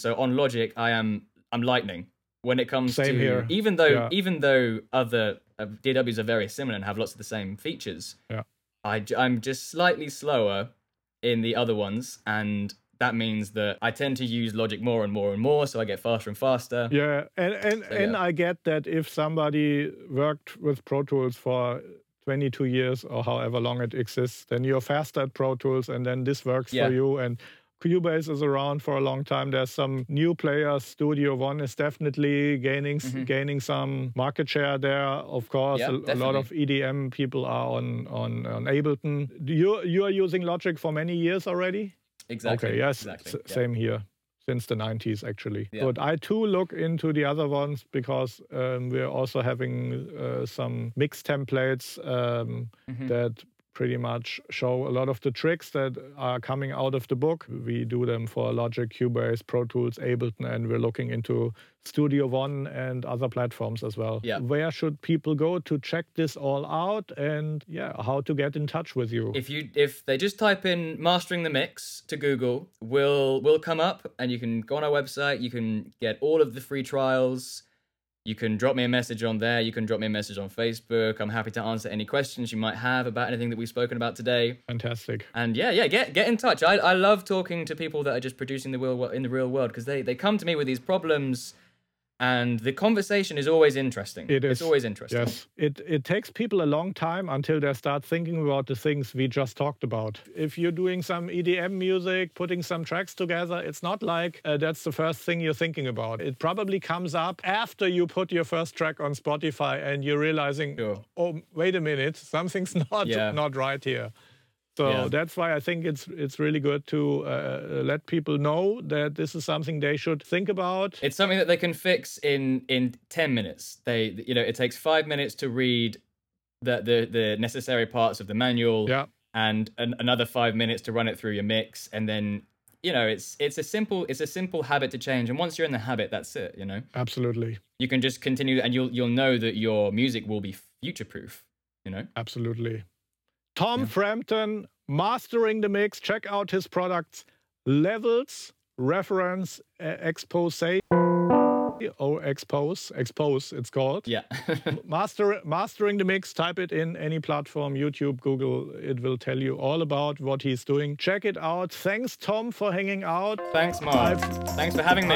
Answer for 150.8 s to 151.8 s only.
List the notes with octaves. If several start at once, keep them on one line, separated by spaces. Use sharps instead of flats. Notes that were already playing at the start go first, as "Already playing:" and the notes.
F3 B4
B3 D4